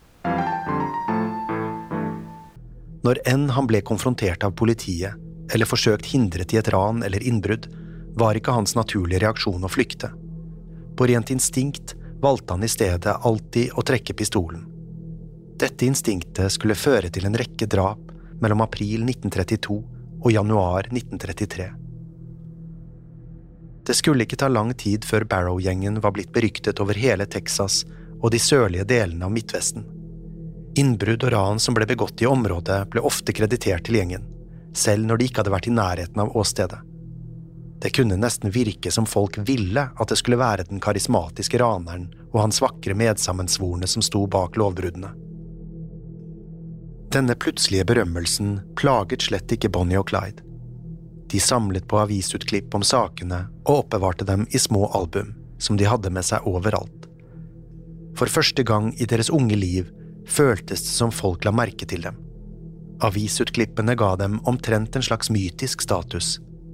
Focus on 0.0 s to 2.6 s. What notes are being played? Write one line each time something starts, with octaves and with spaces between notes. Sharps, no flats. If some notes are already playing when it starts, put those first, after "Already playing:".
F2 E3 G3 F5
G5
A5
G5
F2 D3 G3 C6
A#5
A#5
A2 F3 A3 A5
A2 E3 A3
G2 E3 A3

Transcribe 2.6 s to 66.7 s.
Når enn han ble konfrontert av politiet eller forsøkt hindret i et ran eller innbrudd, var ikke hans naturlige reaksjon å flykte. På rent instinkt valgte han i stedet alltid å trekke pistolen. Dette instinktet skulle føre til en rekke drap mellom april 1932 og januar 1933. Det skulle ikke ta lang tid før Barrow-gjengen var blitt beryktet over hele Texas og de sørlige delene av Midtvesten. Innbrudd og ran som ble begått i området, ble ofte kreditert til gjengen, selv når de ikke hadde vært i nærheten av åstedet. Det kunne nesten virke som folk ville at det skulle være den karismatiske raneren og hans vakre medsammensvorne som sto bak lovbruddene. Denne plutselige berømmelsen plaget slett ikke Bonnie og Clyde. De samlet på avisutklipp om sakene og oppbevarte dem i små album, som de hadde med seg overalt. For første gang i deres unge liv føltes det som folk la merke til dem. Avisutklippene ga dem omtrent en slags mytisk status,